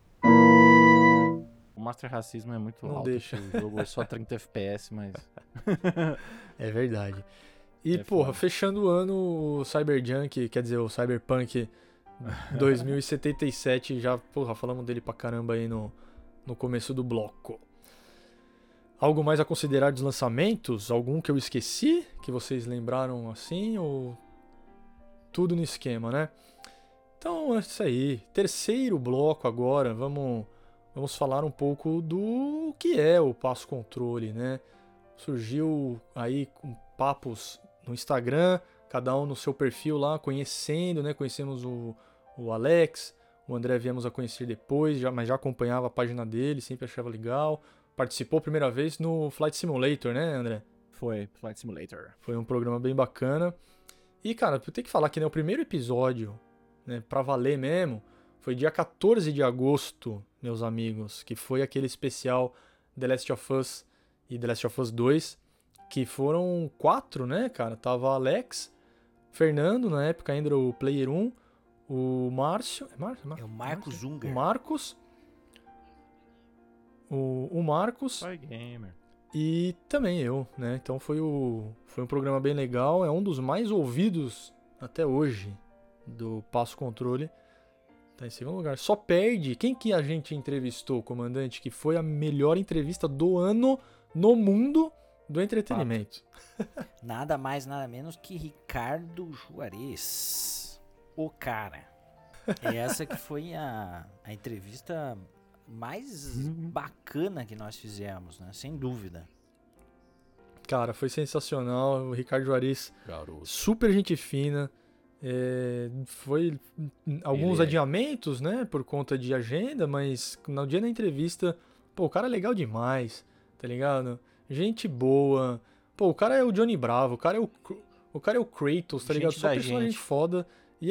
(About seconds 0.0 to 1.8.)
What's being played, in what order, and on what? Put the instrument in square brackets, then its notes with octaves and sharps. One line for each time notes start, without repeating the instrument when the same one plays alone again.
[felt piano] A#2 A#3 [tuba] E3 [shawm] B5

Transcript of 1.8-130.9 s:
Master Racismo é muito Não alto. deixa. O jogo é só 30 FPS, mas. É verdade. E, É porra, foda. fechando o ano, o Cyberjunk, quer dizer, o Cyberpunk 2077, já, porra, falamos dele pra caramba aí no, no começo do bloco. Algo mais a considerar dos lançamentos? Algum que eu esqueci? Que vocês lembraram assim? Ou tudo no esquema, né? Então é isso aí. Terceiro bloco agora, vamos, vamos falar um pouco do que é o passo controle, né? Surgiu aí com papos no Instagram, cada um no seu perfil lá, conhecendo, né? Conhecemos o, o Alex, o André viemos a conhecer depois, já, mas já acompanhava a página dele, sempre achava legal. Participou a primeira vez no Flight Simulator, né, André? Foi Flight Simulator. Foi um programa bem bacana. E, cara, eu tenho que falar que né, o primeiro episódio, né, pra valer mesmo, foi dia 14 de agosto, meus amigos, que foi aquele especial The Last of Us e The Last of Us 2, que foram quatro, né, cara? Tava Alex, Fernando, na época ainda era o Player 1, o Márcio... É, Márcio? É o Marcos O Unger. Marcos... O, o Marcos... Toy Gamer. E também eu, né? Então foi, o, foi um programa bem legal. É um dos mais ouvidos até hoje do Passo Controle. Tá em segundo lugar. Só perde. Quem que a gente entrevistou, comandante? Que foi a melhor entrevista do ano no mundo do entretenimento. Nada mais, nada menos que Ricardo Juarez. O cara. É essa que foi a, a entrevista mais Uhum. bacana que nós fizemos, né? Sem dúvida. Cara, foi sensacional. O Ricardo Juarez, Garoto. super gente fina. É, foi alguns é- adiamentos, né? Por conta de agenda, mas no dia da entrevista, pô, o cara é legal demais, tá ligado? Gente boa. Pô, o cara é o Johnny Bravo, o cara é o, o cara é o Kratos, tá Gente ligado? Só personagem gente. foda. E